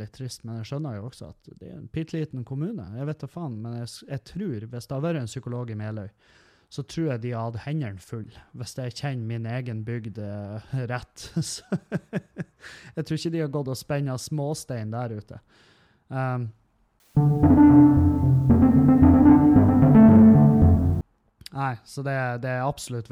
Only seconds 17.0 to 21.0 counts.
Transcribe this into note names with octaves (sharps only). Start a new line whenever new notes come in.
D3
F2 D4
C4
D4
C3
F2
C3
F2 A#3
C4
D3
C4
F2 D4
C4
D3 D4
G2 C4
C4
D3 C4
A3
G2
D3
F2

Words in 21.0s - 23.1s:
nei, så det, det, er absolutt